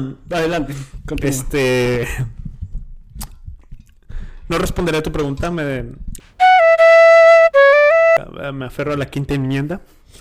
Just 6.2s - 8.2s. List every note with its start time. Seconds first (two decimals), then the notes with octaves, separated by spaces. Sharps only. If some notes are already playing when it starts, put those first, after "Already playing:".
6.40 F#5
6.59 E5
6.78 E5
7.54 C#5
7.73 D5
7.91 E5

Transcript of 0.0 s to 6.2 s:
adelante, continúa. Este. No responderé a tu pregunta, me,